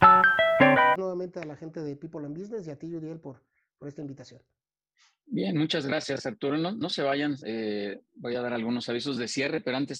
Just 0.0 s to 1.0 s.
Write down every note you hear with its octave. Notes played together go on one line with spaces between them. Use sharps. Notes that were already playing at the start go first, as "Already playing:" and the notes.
F#3 A5 E6
G6
E5
D3 C4 C#5 D5 G5
B4 D#5 G5 B5